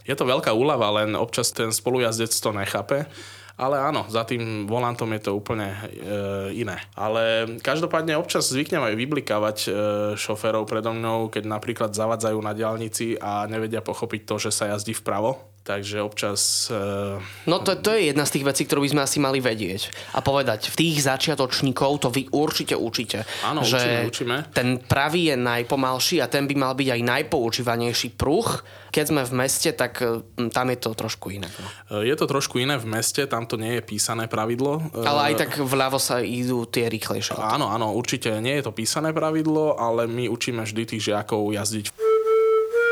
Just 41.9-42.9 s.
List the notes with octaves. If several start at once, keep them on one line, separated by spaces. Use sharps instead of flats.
A4
A4
A#4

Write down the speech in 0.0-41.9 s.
Je to veľká úlava, len občas ten spolujazdec to nechápe ale áno, za tým volantom je to úplne e, iné. Ale každopádne občas zvyknem aj vyblikávať e, šoférov predo mnou, keď napríklad zavadzajú na diálnici a nevedia pochopiť to, že sa jazdí vpravo Takže občas... Uh... No to, to je jedna z tých vecí, ktorú by sme asi mali vedieť. A povedať, v tých začiatočníkov to vy určite učíte. Áno, že učíme, učíme. Ten pravý je najpomalší a ten by mal byť aj najpoužívanejší pruh. Keď sme v meste, tak hm, tam je to trošku iné. No. Je to trošku iné v meste, tam to nie je písané pravidlo. Ale aj tak vľavo sa idú tie rýchlejšie. Áno, áno, určite nie je to písané pravidlo, ale my učíme vždy tých žiakov jazdiť